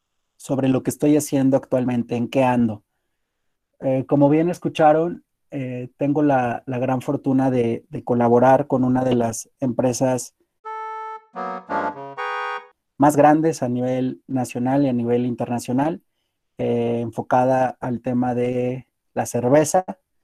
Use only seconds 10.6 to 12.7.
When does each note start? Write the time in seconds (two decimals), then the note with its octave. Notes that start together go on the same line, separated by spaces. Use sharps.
10.65 A4
11.35 F#3 A#3 B3
11.69 G2 F3 G#3 A#3 C#4 D4
11.95 C#3
12.17 G#4 B4 G5 A#5 C#6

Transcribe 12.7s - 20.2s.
más grandes a nivel nacional y a nivel internacional, enfocada al tema de la cerveza.